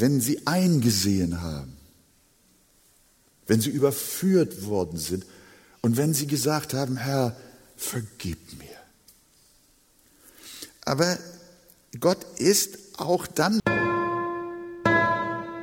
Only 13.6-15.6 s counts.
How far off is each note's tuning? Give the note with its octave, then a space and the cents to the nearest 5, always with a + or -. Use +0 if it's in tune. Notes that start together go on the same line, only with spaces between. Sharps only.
F4 -15
E4 +30